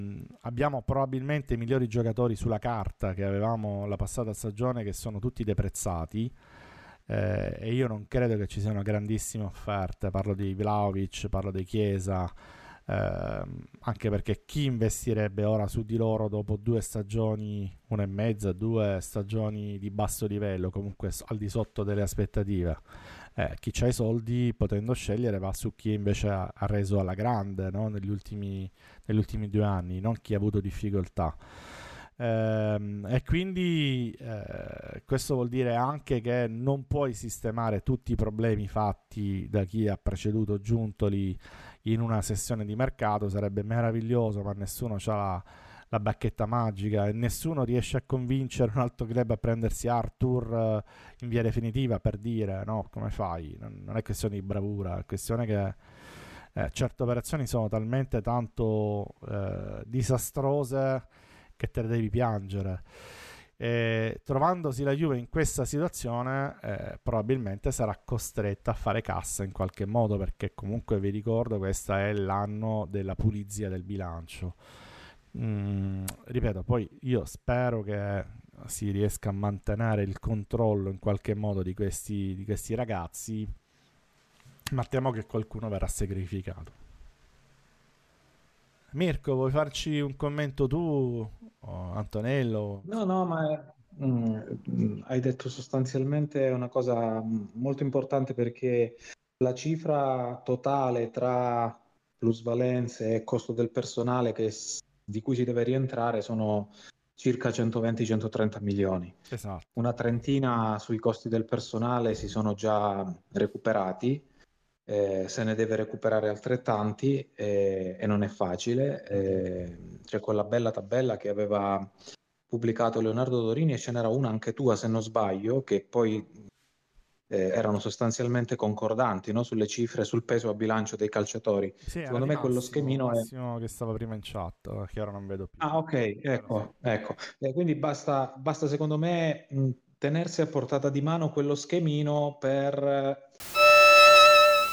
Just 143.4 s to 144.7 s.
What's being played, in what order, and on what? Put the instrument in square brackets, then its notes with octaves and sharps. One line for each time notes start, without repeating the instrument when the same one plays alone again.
[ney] D5 [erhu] E6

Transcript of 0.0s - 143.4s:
abbiamo probabilmente i migliori giocatori sulla carta che avevamo la passata stagione che sono tutti deprezzati eh, e io non credo che ci siano grandissime offerte, parlo di Vlaovic, parlo di Chiesa, eh, anche perché chi investirebbe ora su di loro dopo due stagioni, una e mezza, due stagioni di basso livello, comunque al di sotto delle aspettative? Eh, chi ha i soldi potendo scegliere va su chi invece ha, ha reso alla grande no? negli, ultimi, negli ultimi due anni, non chi ha avuto difficoltà. Ehm, e quindi eh, questo vuol dire anche che non puoi sistemare tutti i problemi fatti da chi ha preceduto Giuntoli in una sessione di mercato, sarebbe meraviglioso, ma nessuno ha la, la bacchetta magica e nessuno riesce a convincere un altro club a prendersi Arthur eh, in via definitiva per dire no, come fai? Non, è questione di bravura, è questione che eh, certe operazioni sono talmente tanto eh, disastrose che te le devi piangere. E, trovandosi la Juve in questa situazione, eh, probabilmente sarà costretta a fare cassa in qualche modo, perché comunque vi ricordo, questo è l'anno della pulizia del bilancio. Mm, ripeto, poi io spero che si riesca a mantenere il controllo in qualche modo di questi, di questi ragazzi, ma temo che qualcuno verrà sacrificato. Mirko, vuoi farci un commento tu, o Antonello? No, no, ma mm, hai detto sostanzialmente una cosa molto importante perché la cifra totale tra plusvalenze e costo del personale che, di cui si deve rientrare sono circa 120-130 milioni. Esatto. Una trentina sui costi del personale si sono già recuperati eh, se ne deve recuperare altrettanti eh, e non è facile. Eh, c'è quella bella tabella che aveva pubblicato Leonardo Dorini e ce n'era una anche tua se non sbaglio, che poi eh, erano sostanzialmente concordanti no? sulle cifre, sul peso a bilancio dei calciatori. Sì, Secondo me quello schemino è... che stava prima in chat, che ora non vedo più. Ah ok, ecco, ecco. Eh, quindi basta, basta secondo me mh, tenersi a portata di mano quello schemino per